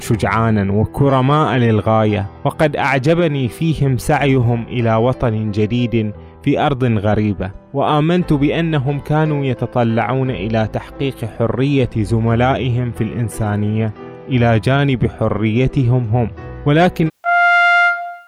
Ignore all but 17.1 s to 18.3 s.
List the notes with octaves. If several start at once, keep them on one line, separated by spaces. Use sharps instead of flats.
F5